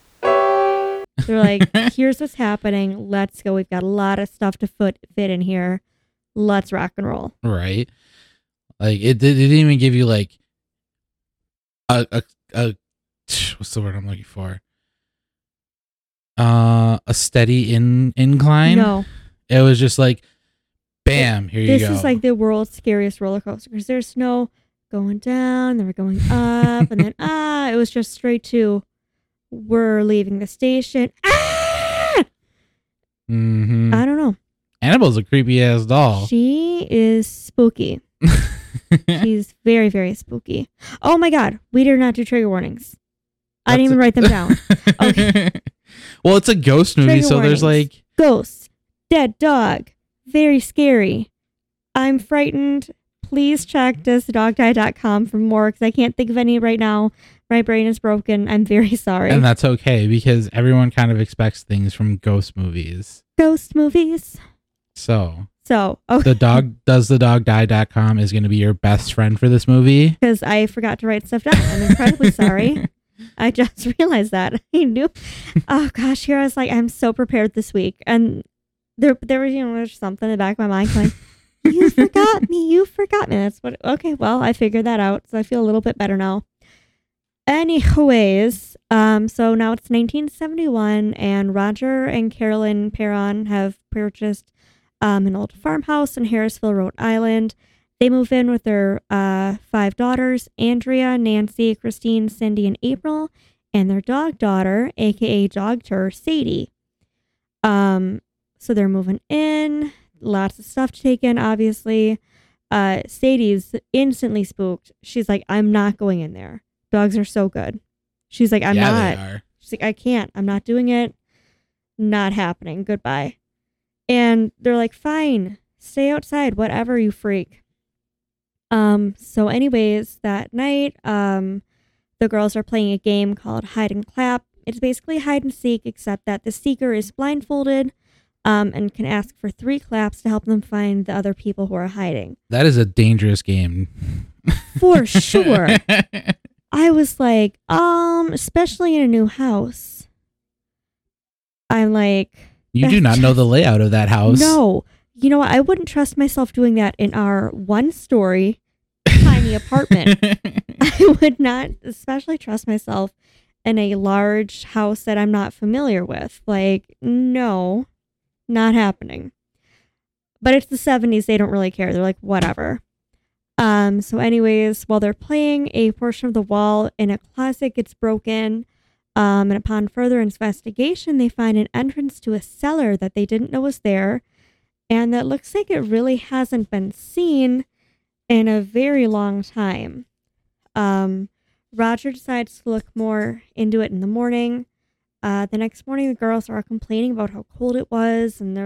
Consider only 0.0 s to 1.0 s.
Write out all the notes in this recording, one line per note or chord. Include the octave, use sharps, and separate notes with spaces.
G4 B4 C#5 E5